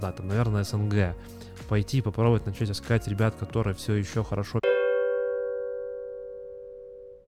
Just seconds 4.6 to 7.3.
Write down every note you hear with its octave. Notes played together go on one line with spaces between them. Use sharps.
G4 B4 C#5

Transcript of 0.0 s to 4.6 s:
знаю, там, наверное, СНГ, пойти попробовать начать искать ребят, которые все еще хорошо